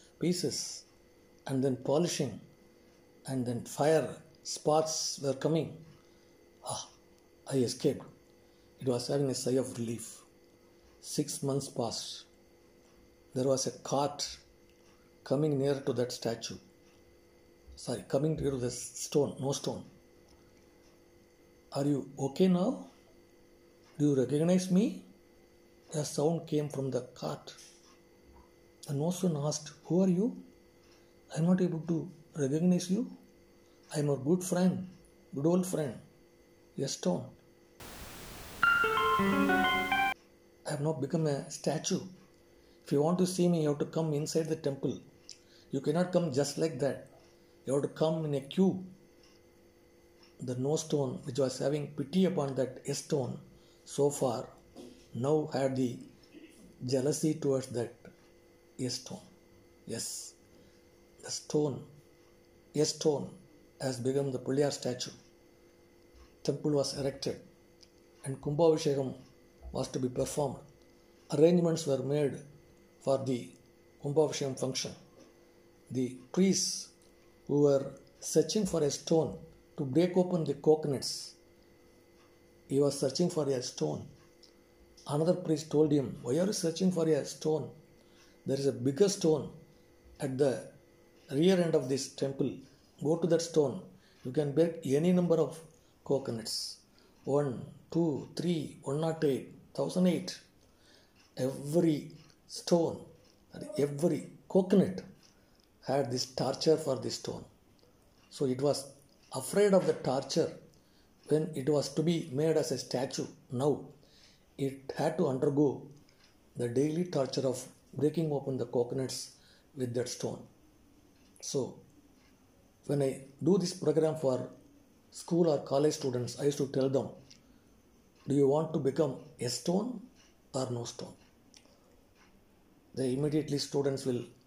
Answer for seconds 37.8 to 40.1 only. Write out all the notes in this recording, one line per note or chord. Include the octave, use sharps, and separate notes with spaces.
F6
A4
C6
G3
C#4
F#4
C6
G5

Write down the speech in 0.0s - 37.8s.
pieces and then polishing and then fire sparks were coming. Ah, I escaped. It was having a sigh of relief. Six months passed. There was a cart coming near to that statue. Sorry, coming near to the stone, no stone. Are you okay now? Do you recognize me? A sound came from the cart. The no stone asked, Who are you? I am not able to recognize you. I am a good friend, good old friend a stone.